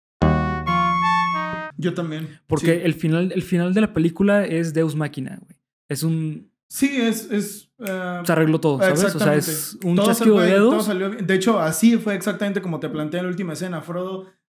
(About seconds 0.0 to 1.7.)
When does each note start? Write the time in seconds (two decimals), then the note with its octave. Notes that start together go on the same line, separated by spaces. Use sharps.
0.22 D#2 G3 F#4
0.67 F3 F4 C#6 C7
1.04 A5
1.35 D#4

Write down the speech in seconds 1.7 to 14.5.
Yo también. Porque Sí. el, final, el final de la película es Deus Máquina, güey. Es un. Sí, es. es eh, Se arregló todo, ¿sabes? O sea, es un Todo chasquido de todo dedos. salió bien. De hecho, así fue exactamente como te planteé en la última escena. Frodo